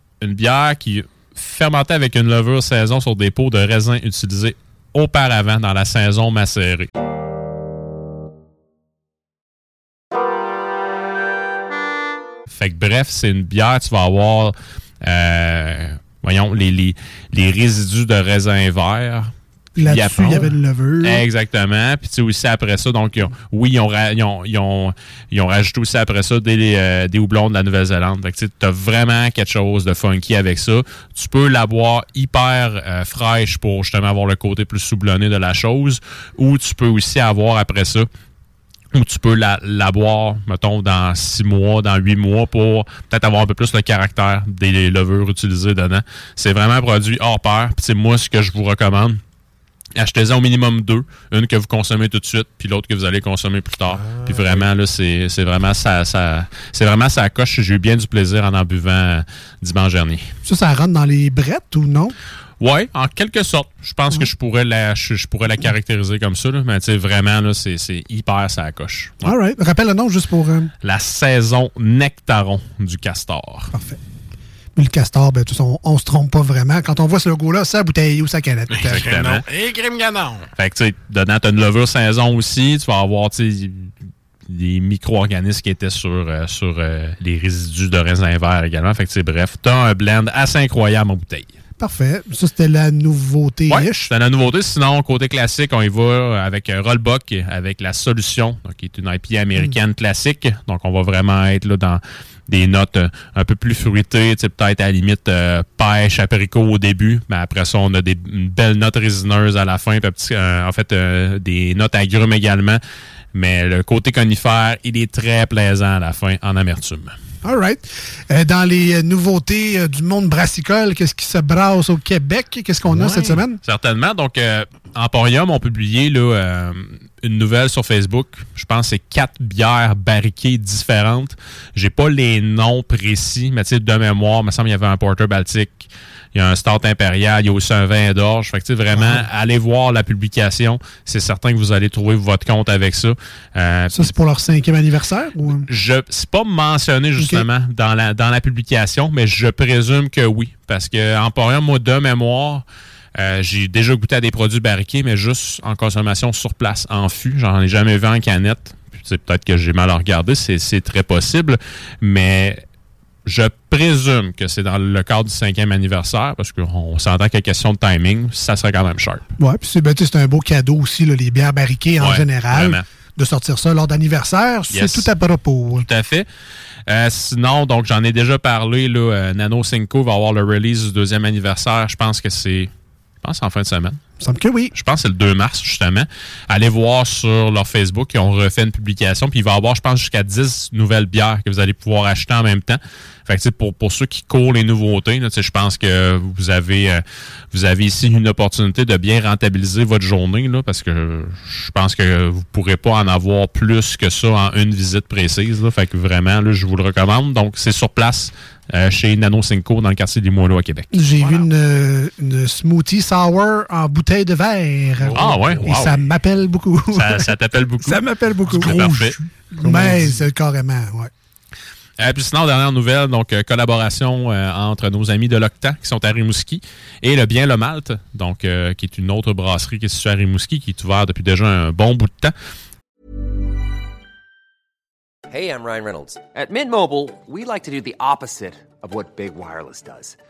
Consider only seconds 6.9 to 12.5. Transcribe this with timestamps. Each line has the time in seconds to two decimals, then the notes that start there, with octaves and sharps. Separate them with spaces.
6.95 D#2 G3 F5
10.11 G3 A#3 B3 F4
11.14 G5
11.70 D4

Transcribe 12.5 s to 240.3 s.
Fait que bref, c'est une bière, tu vas avoir, euh, voyons, les, les, les résidus de raisin vert. Là-dessus, il y avait une levure. Exactement. Puis tu sais aussi après ça, donc ils ont- oui, ils ont, ra- ils, ont, ils, ont, ils ont rajouté aussi après ça des, euh, des houblons de la Nouvelle-Zélande. Fait que tu as vraiment quelque chose de funky avec ça. Tu peux la boire hyper euh, fraîche pour justement avoir le côté plus soublonné de la chose. Ou tu peux aussi avoir après ça ou tu peux la, la boire, mettons, dans six mois, dans huit mois, pour peut-être avoir un peu plus le caractère des levures utilisées dedans. C'est vraiment un produit hors pair. Puis c'est moi ce que je vous recommande. Achetez-en au minimum deux. Une que vous consommez tout de suite, puis l'autre que vous allez consommer plus tard. puis vraiment, là, c'est c'est vraiment ça, ça c'est vraiment ça coche. J'ai eu bien du plaisir en en buvant dimanche dernier. Ça, ça rentre dans les brettes ou non? Ouais, en quelque sorte. Je pense que je pourrais la, je, je pourrais la caractériser comme ça. là. Mais tu sais, vraiment, là, c'est c'est hyper ça coche. Ouais. All right. Rappelle le nom juste pour. euh, La saison nectaron du castor. Parfait. Puis le castor, ben, tout ça, on, on se trompe pas vraiment. Quand on voit ce logo-là, sa bouteille ou sa canette. Exactement. Et crime ganon. Fait que, tu sais, dedans, tu as une levure saison aussi. Tu vas avoir, tu sais, des micro-organismes qui étaient sur, euh, sur euh, les résidus de raisin vert également. Fait que, tu sais, bref, tu as un blend assez incroyable en bouteille. Parfait. Ça, c'était la nouveauté. Ouais, c'est la nouveauté. Sinon, côté classique, on y va avec un Rollbuck, avec la solution, donc, qui est une IPA américaine classique. Donc, on va vraiment être là dans des notes euh, un peu plus fruitées, peut-être à la limite euh, pêche, apricot au début, mais après ça, on a des une belle note résineuse à la fin, petit- euh, en fait, euh, des notes agrumes également. Mais le côté conifère, il est très plaisant à la fin en amertume. All right. Dans les nouveautés du monde brassicole, qu'est-ce qui se brasse au Québec? Qu'est-ce qu'on a cette semaine? Certainement. Donc, Emporium ont publié là, une nouvelle sur Facebook. Je pense que c'est quatre bières barriquées différentes. J'ai pas les noms précis, mais tu sais, de mémoire, il me semble qu'il y avait un Porter Baltique, il y a un Start Impérial, il y a aussi un vin d'orge. Fait que tu sais, vraiment, allez voir la publication. C'est certain que vous allez trouver votre compte avec ça. Euh, Ça, c'est pour leur cinquième anniversaire? Ou... je c'est pas mentionné justement dans la dans la publication, mais je présume que oui, parce que Emporium, moi de mémoire, euh, j'ai déjà goûté à des produits barriqués, mais juste en consommation sur place, en fût. J'en ai jamais vu en canette. C'est peut-être que j'ai mal regardé, c'est c'est très possible, mais je présume que c'est dans le cadre du cinquième anniversaire, parce qu'on s'entend qu'il y a question de timing, ça serait quand même sharp. Ouais, puis c'est ben, c'est un beau cadeau aussi, là, les bières barriquées en Ouais, général. vraiment. De sortir ça lors d'anniversaire, Yes. c'est tout à propos. Tout à fait. Euh, sinon, donc j'en ai déjà parlé, là, euh, Nano Cinco va avoir le release du deuxième anniversaire. Je pense que c'est. Pense en fin de semaine. Il semble que oui. Je pense que c'est le 2 mars, justement. Allez voir sur leur Facebook, ils ont refait une publication, puis il va y avoir, je pense, jusqu'à 10 nouvelles bières que vous allez pouvoir acheter en même temps. Fait que, pour, pour ceux qui courent les nouveautés, je pense que vous avez, euh, vous avez ici une opportunité de bien rentabiliser votre journée, là, parce que je pense que vous pourrez pas en avoir plus que ça en une visite précise. Là. Fait que vraiment, là, je vous le recommande. Donc, c'est sur place euh, chez Nano Cinco dans le quartier des Moineaux à Québec. J'ai vu une, euh, une smoothie sour en bouteille de verre. Ah ouais? Et Wow. ça m'appelle beaucoup. Ça, ça t'appelle beaucoup. Ça m'appelle beaucoup. C'est parfait. Mais c'est carrément, ouais. Euh, puis sinon, dernière nouvelle, donc euh, collaboration euh, entre nos amis de l'Octan qui sont à Rimouski et le Bien le Malte, donc euh, qui est une autre brasserie qui est située à Rimouski, qui est ouverte depuis déjà un bon bout de temps. Hey, I'm Ryan Reynolds. At Mint Mobile, we like to do the opposite of what Big Wireless does.